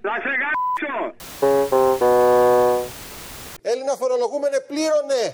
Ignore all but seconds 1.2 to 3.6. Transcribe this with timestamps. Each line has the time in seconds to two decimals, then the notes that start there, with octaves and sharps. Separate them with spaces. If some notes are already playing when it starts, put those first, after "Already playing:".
1.42 C#3
1.72 C3
2.01 B2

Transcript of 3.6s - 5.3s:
Έλληνα φορολογούμενε, πλήρωνε!